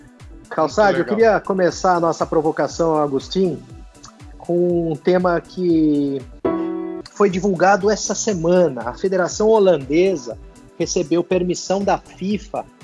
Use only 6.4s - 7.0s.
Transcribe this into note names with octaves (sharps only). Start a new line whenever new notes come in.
F#3 E4 F#4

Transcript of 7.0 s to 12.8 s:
foi divulgado essa semana. A Federação Holandesa recebeu permissão da FIFA